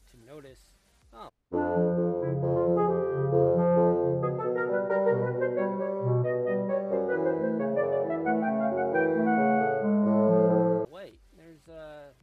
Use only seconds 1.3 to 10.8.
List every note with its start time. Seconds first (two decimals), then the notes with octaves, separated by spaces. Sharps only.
1.53 F2 D4
1.75 F3
1.98 F2
2.20 C#3 E4
2.43 F2
2.54 F4
2.65 F3
2.76 G#4
2.87 F2 G4
3.10 C#3
3.32 F2
3.55 F3
3.76 F2
3.99 C#3
4.22 B2 G#4
4.39 A4
4.44 B2
4.55 A#4
4.66 G3
4.72 B4
4.89 G3 A#4
5.05 A#4
5.11 B2
5.22 B4
5.34 B2
5.39 C5
5.56 G3 C#5
5.79 G3 C#5
6.01 B2
6.23 B2 D#5
6.46 G3 D#5
6.68 G3 C#5
6.91 F#2 C5
7.07 B4
7.13 E3
7.24 C5
7.36 A3
7.41 C5
7.58 C#3 C#5
7.75 D5
7.80 F#2
7.92 D5
8.03 E3
8.09 E5
8.25 A3 F#5
8.42 G5
8.48 C#3
8.59 F5
8.70 F#2
8.76 F#5
8.93 E3 G5
9.15 A3
9.26 F#5
9.37 C#3
9.60 A2
9.83 G#3
10.05 A2
10.28 F3
10.49 A2